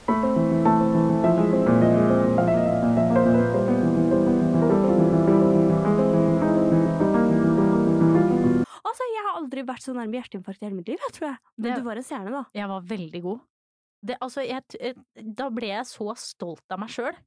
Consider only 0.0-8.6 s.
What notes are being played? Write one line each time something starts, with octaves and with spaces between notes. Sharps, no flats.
A3 B5
C4
E3
E3
A3 A5
C4
E3
E3
F3 E5
G#3
C4
A#2
F3 D#5
G#3
C4
A#2
F3 F5
E5
A#3 D#5
A#2 E5
A#2
F3 E5
A#3
C5
A#2
B4
A#2
G3 C5
B3
E3
E3
G3 C5
B3
E3
E3
A#4
G3 A4
C4
F4
E3
E4
E3
G3 E4
C4
E3
E3
G#3
C4
E3
E3
E4
G#3 D#4
C4
E3
E3
G3 D#4
A#3
E3
E3
G3
A#3
E3
E3
G3 F4
B3
B2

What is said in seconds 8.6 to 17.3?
Altså, jeg har aldri vært så nærme hjerteinfarkt i hele mitt liv, jeg tror jeg. Men Det- du var en stjerne, da. Jeg var veldig god. Det, altså, jeg, jeg, da ble jeg så stolt av meg sjøl.